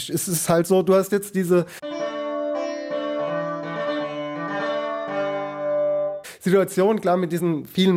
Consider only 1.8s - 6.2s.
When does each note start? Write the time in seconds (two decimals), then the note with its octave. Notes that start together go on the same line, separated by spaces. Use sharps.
1.82 D4
1.91 E4
1.99 A3 D4
2.54 C4 E4
2.90 A3 D4
3.19 D3
3.27 E3
3.63 E3 A3
3.76 A3 D4
3.87 A3 D4
4.00 D3
4.35 E3
4.48 D3 G3
4.60 A3 D4
5.08 D3 G3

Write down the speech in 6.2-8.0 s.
Situation, klar, mit diesen vielen